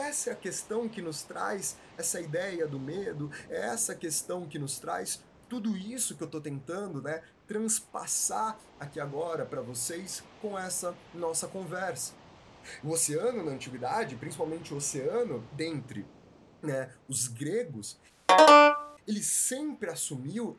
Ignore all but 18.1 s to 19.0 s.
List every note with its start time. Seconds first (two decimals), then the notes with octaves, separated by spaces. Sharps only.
18.29 F#3
18.38 D#4
18.47 D4